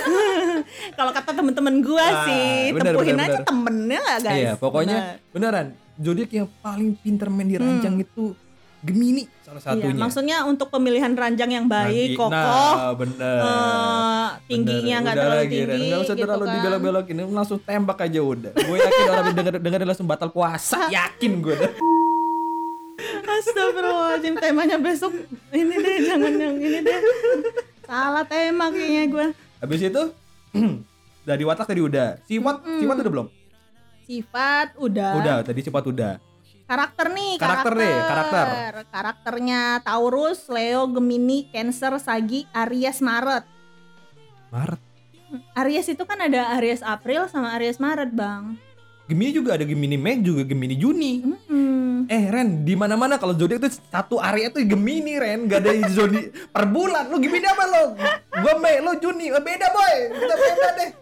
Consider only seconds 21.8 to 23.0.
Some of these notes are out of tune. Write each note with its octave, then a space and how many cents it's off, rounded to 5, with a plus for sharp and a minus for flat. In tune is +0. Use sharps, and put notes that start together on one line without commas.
E4 +0 A#5 +15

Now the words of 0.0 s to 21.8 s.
Kalau kata temen-temen gua Ah, sih, benar, tempuhin benar, aja benar. temennya lah guys. Iya, pokoknya Benar. beneran. Zodiak yang paling pinter main di ranjang itu Gemini salah. Iya, satunya. maksudnya untuk pemilihan ranjang yang baik, Nanti- kokoh, Nah, bener. eh, tingginya nggak terlalu lagi, tinggi, Nggak usah gitu terlalu kan. dibelok-belokin, langsung tembak aja udah. Gue yakin orang denger denger langsung batal puasa, yakin gue.